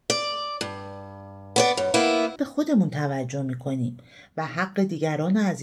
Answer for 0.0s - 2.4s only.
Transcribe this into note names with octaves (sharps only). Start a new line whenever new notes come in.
D5
G2
B3 C#5 D5
F#2
A#3 B3 E4